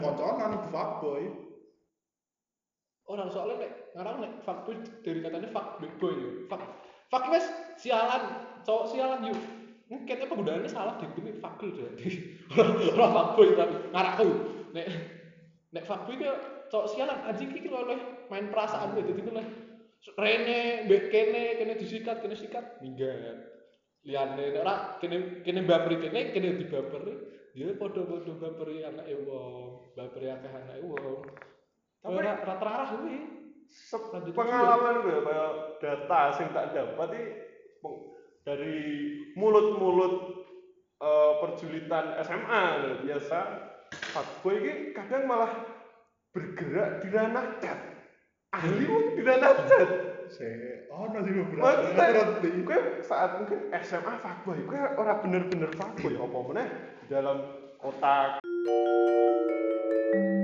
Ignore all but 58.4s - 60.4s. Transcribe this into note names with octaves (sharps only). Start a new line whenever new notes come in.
F4
A#4 D5 F#5
F4
A#4 D5 F#5
E4
A4 C#5
E4
A4 C#5
G3